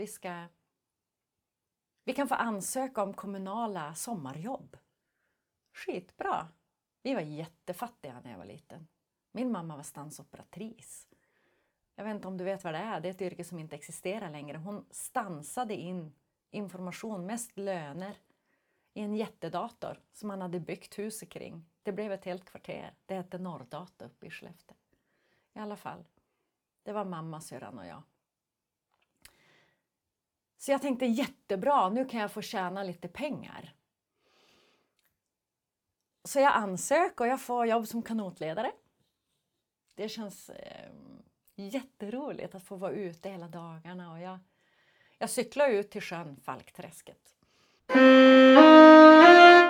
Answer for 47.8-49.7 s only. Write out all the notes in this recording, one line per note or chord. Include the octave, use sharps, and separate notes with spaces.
C4
D#4
F4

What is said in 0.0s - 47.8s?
vi ska vi kan få ansöka om kommunala sommarjobb. Skitbra! Vi var jättefattiga när jag var liten. Min mamma var stansoperatris. Jag vet inte om du vet vad det är, det är ett yrke som inte existerar längre. Hon stansade in information, mest löner, i en jättedator som man hade byggt huset kring. Det blev ett helt kvarter. Det hette Norrdata uppe i Skellefteå. I alla fall, det var mamma, syrran och jag. Så jag tänkte jättebra, nu kan jag få tjäna lite pengar. Så jag ansöker och jag får jobb som kanotledare. Det känns eh, jätteroligt att få vara ute hela dagarna. Och jag, jag cyklar ut till sjön Falkträsket.